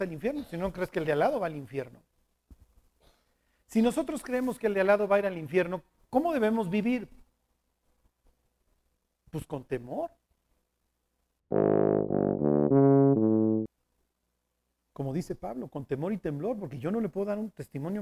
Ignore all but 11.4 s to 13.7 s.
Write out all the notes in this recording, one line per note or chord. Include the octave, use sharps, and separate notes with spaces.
G#1
G1
D2
C#3
A2